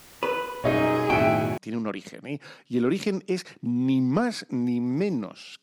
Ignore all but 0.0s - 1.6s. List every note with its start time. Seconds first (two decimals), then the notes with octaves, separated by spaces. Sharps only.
0.23 B4
0.64 F#2 B2 G3 D#4 G#4 C#5
1.10 B1 F#2 A2 D#3 F#4 E5 G5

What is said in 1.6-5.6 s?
Tiene un origen. ¿eh? Y el origen es ni más ni menos